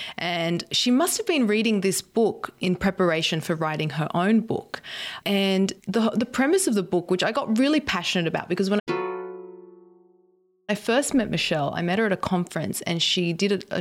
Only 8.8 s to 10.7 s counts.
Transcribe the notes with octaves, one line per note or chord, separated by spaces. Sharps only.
F#3 F4 A4 B4